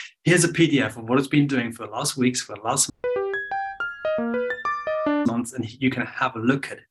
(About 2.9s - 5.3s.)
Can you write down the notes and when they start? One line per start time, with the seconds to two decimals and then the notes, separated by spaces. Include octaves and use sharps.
3.04 B4
3.16 G4
3.34 G#6
3.51 G5
3.80 F6
4.05 D#5
4.18 A#3
4.34 B4
4.50 A6
4.65 D6
4.87 D#5
5.06 D4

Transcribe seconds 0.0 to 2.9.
Here's a PDF of what it's been doing for the last weeks, for the last